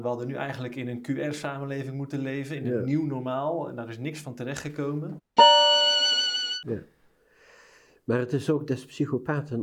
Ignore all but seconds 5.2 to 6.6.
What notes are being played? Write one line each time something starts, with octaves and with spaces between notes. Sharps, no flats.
D5 A#5 F#6